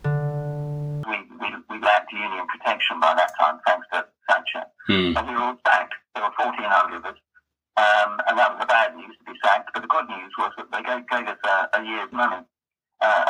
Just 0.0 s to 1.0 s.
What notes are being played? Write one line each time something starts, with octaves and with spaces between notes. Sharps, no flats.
D3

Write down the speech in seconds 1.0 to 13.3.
we, we, we lacked union protection by that time, thanks to Thatcher, hmm. and we were all sacked. There were 1,400 of us um, and that was the bad news to be sacked. But the good news was that they gave, gave us a, a year's money. Uh,